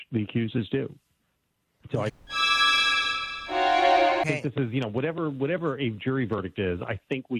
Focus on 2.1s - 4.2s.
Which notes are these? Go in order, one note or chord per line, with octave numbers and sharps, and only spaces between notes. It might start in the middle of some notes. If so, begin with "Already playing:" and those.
D6 E6 G#6
D#4 F4 F#4 C#5 G5